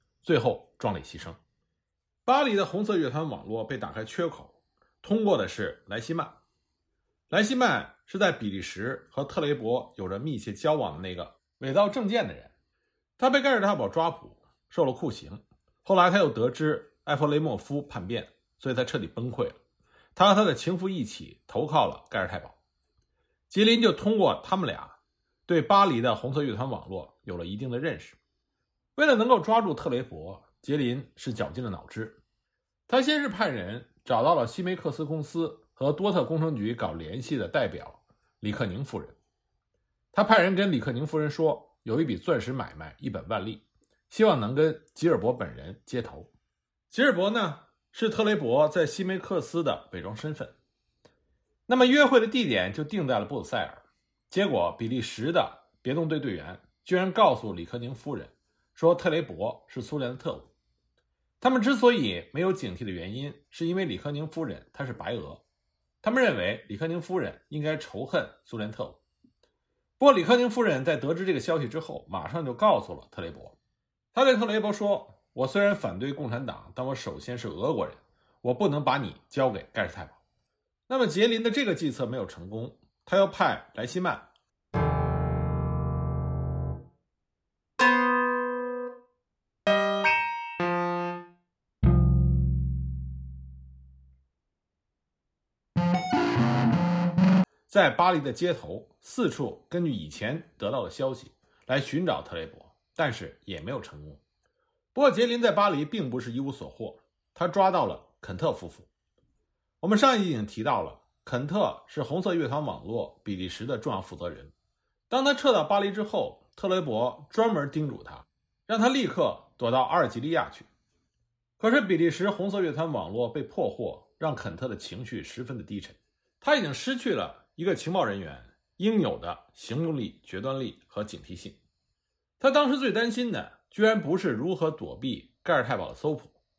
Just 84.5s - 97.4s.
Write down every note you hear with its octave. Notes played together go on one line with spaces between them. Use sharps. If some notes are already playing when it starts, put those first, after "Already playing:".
F1 D#2
B3 C5
G3 D#5
A#5 G6 C#7 D#7 E7
F3
C2 F3
F3
F#5
D4 F4
C3 A#3
D3 F3
F#3 G#3